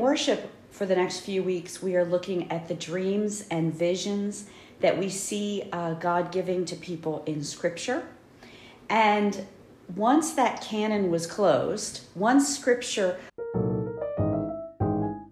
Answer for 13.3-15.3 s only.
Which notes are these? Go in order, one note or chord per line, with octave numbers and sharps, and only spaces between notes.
A#4
C2 A#2 F#3 A#3 D#4 A4
A4
A#4
D#5
D5
A1 G#2 D#3 G#3 D#5
E5
E5
A1 G#2 D#3 G#3 G5
G#5